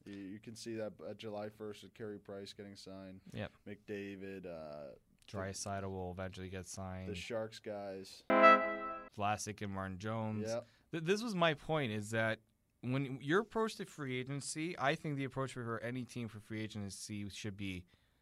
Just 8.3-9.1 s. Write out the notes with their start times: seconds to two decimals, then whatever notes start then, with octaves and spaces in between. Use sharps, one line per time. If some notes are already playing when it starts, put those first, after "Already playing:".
Already playing: G#3 C4 E4
8.40 E5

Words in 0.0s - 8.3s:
You, you can see that uh, July first with Carey Price getting signed. Yep. McDavid, uh, Draisaitl will eventually get signed. the Sharks guys.